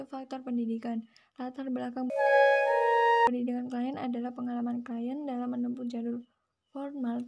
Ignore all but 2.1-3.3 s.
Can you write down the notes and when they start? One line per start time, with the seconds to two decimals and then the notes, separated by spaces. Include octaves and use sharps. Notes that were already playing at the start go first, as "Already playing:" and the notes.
Already playing: C#5 D#5
2.19 B4 G#5
2.26 C#5
2.33 B4
2.68 A#4 A#5
3.05 A#4